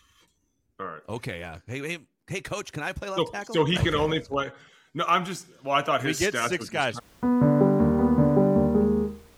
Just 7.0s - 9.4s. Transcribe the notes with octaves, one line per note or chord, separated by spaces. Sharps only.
B3
D3
G3
D#2
B3
D3
G3
D#2
G#3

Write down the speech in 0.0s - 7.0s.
all right. okay, yeah. Hey, hey, hey, coach, can I play left So, tackle? so he can Okay. only play. No, I'm just. Well, I thought We his get stats six was guys.